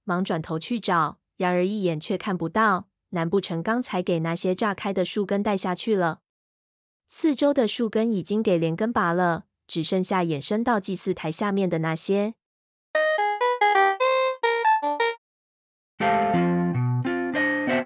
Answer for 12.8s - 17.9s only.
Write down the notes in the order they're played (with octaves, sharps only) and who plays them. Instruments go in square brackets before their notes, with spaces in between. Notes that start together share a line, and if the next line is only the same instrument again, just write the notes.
[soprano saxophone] D#5
G#4
B4
G#4
G4
C5
A#4
A5
D4
A#4
[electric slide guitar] G#3 A3 G4 A4 C5 F5
F3 C4 F4
B2
C4 F4
D4 C5 D#5
B3 C4 F#4 C5 E5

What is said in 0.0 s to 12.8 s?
忙转头去找，然而一眼却看不到。难不成刚才给那些炸开的树根带下去了？四周的树根已经给连根拔了，只剩下延伸到祭祀台下面的那些。